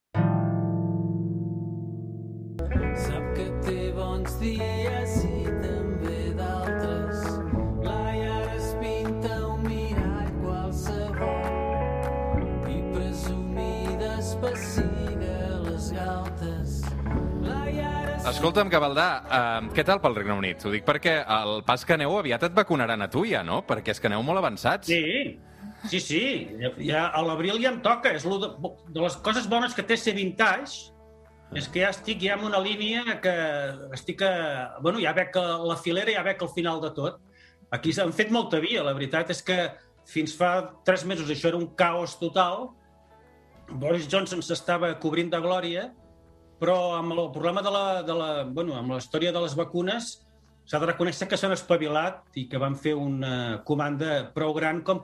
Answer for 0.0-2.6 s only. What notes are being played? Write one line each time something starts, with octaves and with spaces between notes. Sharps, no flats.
A2 D#3 F3 G3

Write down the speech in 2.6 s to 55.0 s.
Sap que té bons dies Escolta'm, Gavaldà, eh, què tal pel Regne Unit? Ho dic perquè el pas que aneu aviat et vacunaran a tu ja, no? Perquè és que aneu molt avançats. Sí, sí, sí. Ja, a l'abril ja em toca. És de, de les coses bones que té ser vintage és que ja estic ja en una línia que estic a... Bueno, ja veig la filera ja veig al final de tot. Aquí s'han fet molta via. La veritat és que fins fa tres mesos això era un caos total. Boris Johnson s'estava cobrint de glòria, però amb el problema de la, de la, bueno, amb la història de les vacunes s'ha de reconèixer que s'han espavilat i que van fer una comanda prou gran com